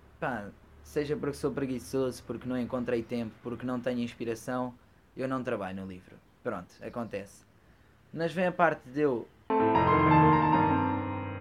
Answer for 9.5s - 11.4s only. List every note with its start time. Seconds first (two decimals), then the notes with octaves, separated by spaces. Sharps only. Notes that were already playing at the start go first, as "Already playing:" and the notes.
Already playing: A3 C4 A5
9.60 A2
9.75 F1 A#5
9.87 C6
9.91 D#3
9.99 C6
10.06 D#2 A5
10.23 A#3 C6
10.33 A#5
10.38 D#3 A5
10.52 G2 A#5
10.69 C4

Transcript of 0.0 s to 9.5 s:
pá, seja porque sou preguiçoso, porque não encontrei tempo, porque não tenho inspiração, eu não trabalho no livro. Pronto, acontece. Mas vem a parte de eu